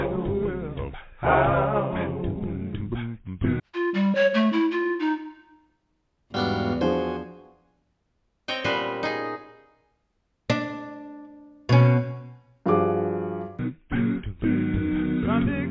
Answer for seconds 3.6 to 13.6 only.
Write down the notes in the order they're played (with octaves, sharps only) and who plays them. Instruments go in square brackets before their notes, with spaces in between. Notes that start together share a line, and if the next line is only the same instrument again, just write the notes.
[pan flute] F4
G3
C#5
A3
E4
F4
D#4
[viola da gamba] E2 [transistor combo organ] G#2 F#4 F5 [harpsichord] G3 B3 D4
[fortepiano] F3 D4 G#4 [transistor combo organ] F#4 G#5 [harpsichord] C5
[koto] C4 C#5 D#5 G5
A#2 G3 B3 C#4 B4 C5
D#4 G#4
[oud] D4
B2 C#4
[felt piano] G2 F3 F#4 G#4 D6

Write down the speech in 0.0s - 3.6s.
world? How?